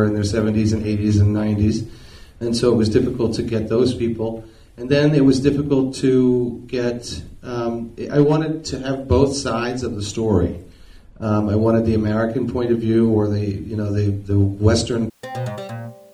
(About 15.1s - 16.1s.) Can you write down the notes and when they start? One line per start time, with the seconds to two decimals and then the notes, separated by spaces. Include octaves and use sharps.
15.23 C4
15.35 B2
15.46 G#2
15.58 G3
15.69 A#2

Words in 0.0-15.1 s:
in their 70s and 80s and 90s, and so it was difficult to get those people. And then it was difficult to get. Um, I wanted to have both sides of the story. Um, I wanted the American point of view or the you know the, the Western